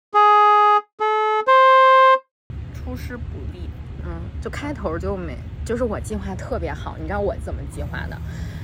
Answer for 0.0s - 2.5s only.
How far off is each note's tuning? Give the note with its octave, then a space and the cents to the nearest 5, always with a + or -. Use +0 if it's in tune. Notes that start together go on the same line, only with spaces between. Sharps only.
G#4 +10
A4 -35
C5 +10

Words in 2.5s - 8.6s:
出师不利。嗯，就开头就没，就是我计划特别好，你知道我怎么计划的？